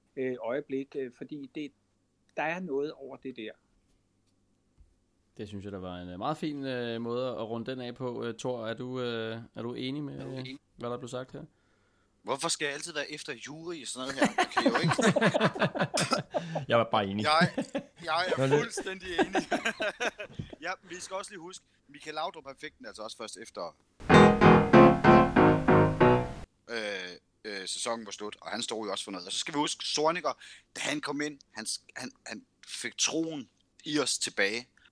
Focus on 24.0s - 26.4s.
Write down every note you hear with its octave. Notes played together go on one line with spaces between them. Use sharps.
F#1 E2 B2 G#3
F#1 E2 B2 G#3
C#2 C#3 F3 A3 C4
C#2 C#3 F3 A3 C4
G#1 G#2 D#3 F#3
G#1 G#2 D#3 F#3
B1 B2 F#3 B3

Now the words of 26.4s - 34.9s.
øh, øh, sæsonen var slut, og han stod jo også for noget. Og så skal vi huske, Sorniger, da han kom ind, han, han, han fik troen i os tilbage.